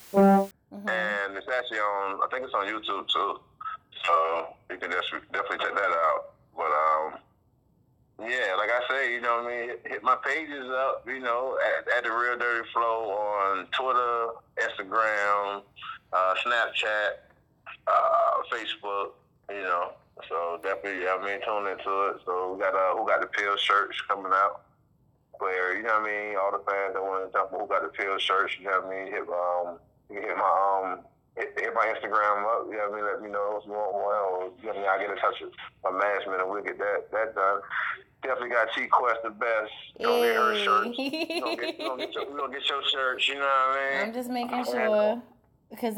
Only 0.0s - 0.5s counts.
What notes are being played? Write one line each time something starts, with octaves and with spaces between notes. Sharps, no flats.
G3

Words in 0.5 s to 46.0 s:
mm-hmm. and it's actually on. I think it's on YouTube too. So you can just definitely check that out. But um, yeah, like I say, you know what I mean? Hit my pages up, you know, at, at the Real Durty Flow on Twitter, Instagram, uh, Snapchat, uh, Facebook, you know. So definitely, I mean, tune into it. So we got uh, who got the pill shirts coming out. Where you know what I mean? All the fans that want to jump, who got the pill shirts? You know what I mean? Hit um, hit my um, hit, my Instagram up. You know what I mean? Let me know if you want one, or you know what I mean? I get in touch with my management and we'll get that that done. Definitely got T Quest the best. Don't get her shirts. gonna get, gonna get, your, we gonna get your shirts. You know what I mean? I'm just making sure because